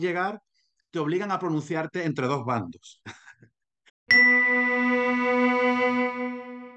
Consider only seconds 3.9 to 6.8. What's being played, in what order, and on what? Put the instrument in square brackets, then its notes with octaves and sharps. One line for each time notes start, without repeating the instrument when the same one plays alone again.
[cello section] B3 [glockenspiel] B6